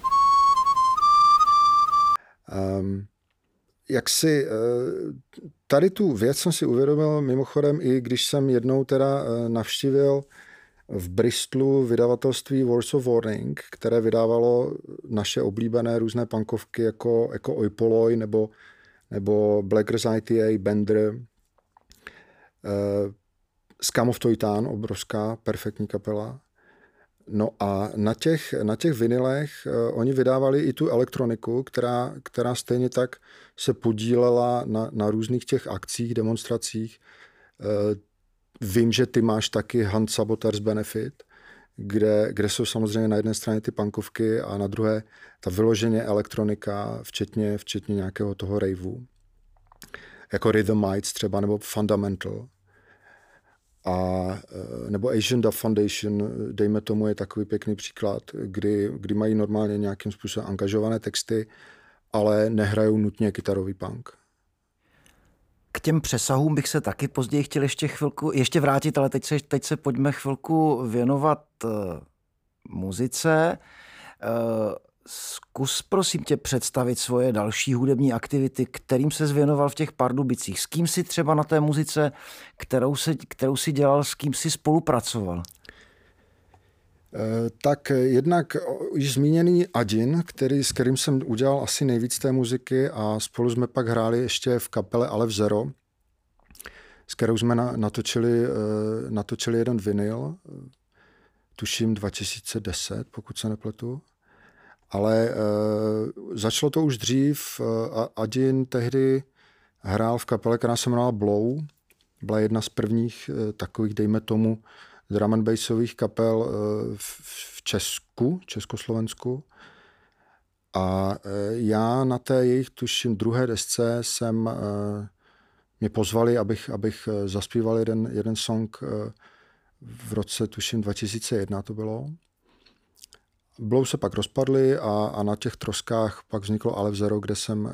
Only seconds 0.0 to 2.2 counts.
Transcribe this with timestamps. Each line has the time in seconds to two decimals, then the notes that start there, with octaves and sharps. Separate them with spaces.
0.04 C6
0.10 C#6
0.56 C6
0.65 C#6
0.75 C6
0.97 D#6
1.01 D6
1.39 D#6
1.46 D6
1.87 D#6
1.91 D6